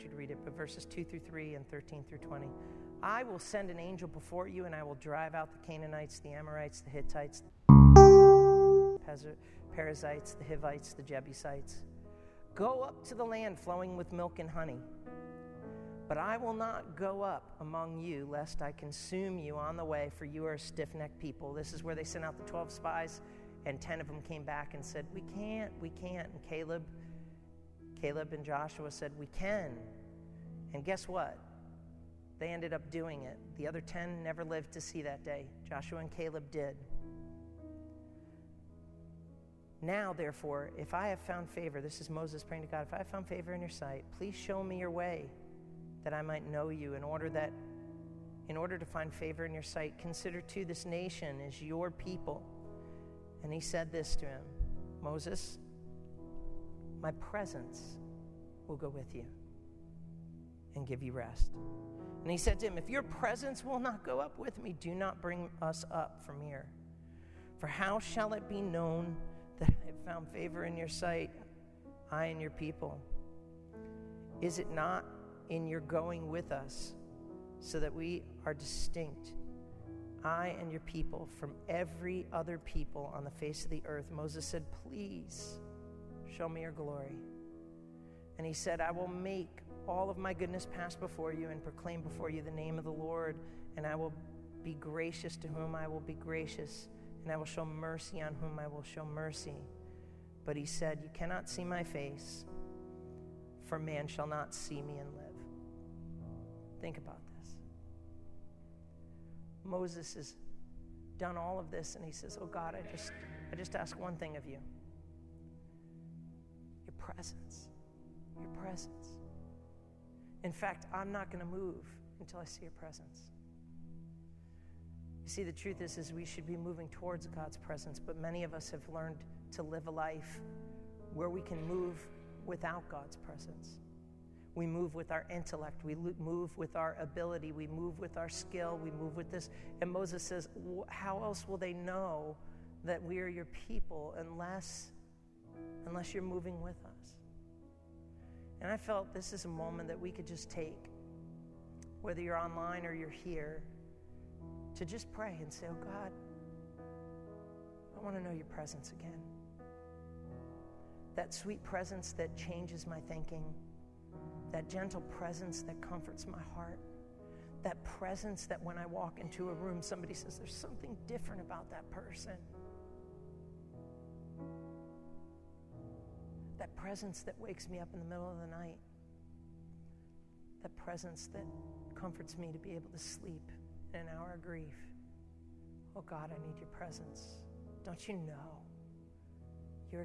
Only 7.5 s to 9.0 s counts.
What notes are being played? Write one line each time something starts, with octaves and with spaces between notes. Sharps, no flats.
C#2
G4